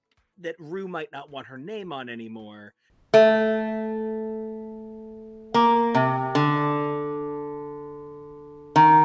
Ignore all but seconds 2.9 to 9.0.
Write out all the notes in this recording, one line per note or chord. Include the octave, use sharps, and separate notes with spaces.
A3
A#3
C3
D3
D#3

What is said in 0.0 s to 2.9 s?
that Ru might not want her name on anymore